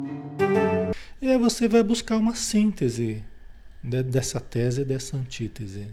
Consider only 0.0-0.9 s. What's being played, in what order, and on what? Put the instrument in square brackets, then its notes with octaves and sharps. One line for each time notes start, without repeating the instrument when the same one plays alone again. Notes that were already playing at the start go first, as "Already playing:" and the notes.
Already playing: [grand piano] C#3
D3
D3
[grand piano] G2 [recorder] G4
[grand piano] F#2 [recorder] A4